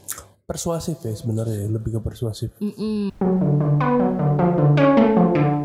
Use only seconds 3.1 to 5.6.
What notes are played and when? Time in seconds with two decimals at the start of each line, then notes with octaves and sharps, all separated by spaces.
3.21 F#3
3.41 D3
3.60 D3
3.80 B3
3.99 F#3
4.19 D3
4.39 F3
4.58 D3
4.77 C#4
4.97 A3
5.17 F3
5.35 D3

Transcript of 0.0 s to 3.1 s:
Persuasif ya sebenarnya, lebih ke persuasif Mm-mm.